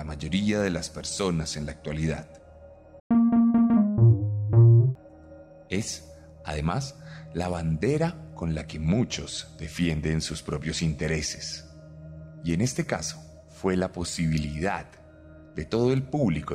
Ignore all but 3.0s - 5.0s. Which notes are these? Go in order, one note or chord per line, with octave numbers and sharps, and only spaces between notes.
A#3
A#3
A#3
A#3
G#3
A#2
G2
G#2
A#2
C3